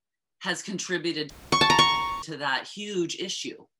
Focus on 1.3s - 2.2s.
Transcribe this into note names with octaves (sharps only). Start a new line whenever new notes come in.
C#6
A5
A#5
C#6